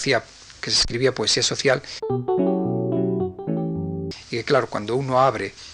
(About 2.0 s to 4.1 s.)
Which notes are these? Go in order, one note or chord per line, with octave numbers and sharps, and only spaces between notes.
A4
B2 G4
F#4 A4
F#3 C#4 E4
G4
B2
F#3 C#4 E4
F#2 F#4
G4
E3 A3 C#4
G4
F#2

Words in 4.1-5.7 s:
y que claro, cuando uno abre